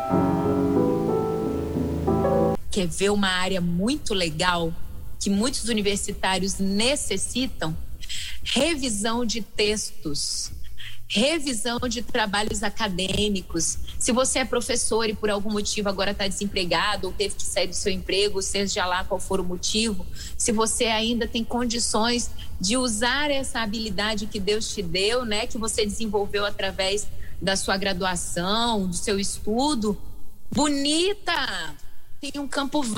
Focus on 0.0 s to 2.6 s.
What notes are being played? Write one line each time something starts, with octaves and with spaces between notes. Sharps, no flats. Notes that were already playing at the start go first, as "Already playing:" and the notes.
Already playing: E5 G5
F#2 C#3 E3
F#2 C#3 E3
A2 E3 G4 B4
A2 E3 F#4 A4
E2 C#3 E3
E2 C#3 E3
A2 E3 E4 G4
C#5
B4
E3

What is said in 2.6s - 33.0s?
Quer ver uma área muito legal que muitos universitários necessitam? Revisão de textos revisão de trabalhos acadêmicos. Se você é professor e por algum motivo agora está desempregado ou teve que sair do seu emprego, seja lá qual for o motivo, se você ainda tem condições de usar essa habilidade que Deus te deu, né, que você desenvolveu através da sua graduação, do seu estudo, bonita. Tem um campo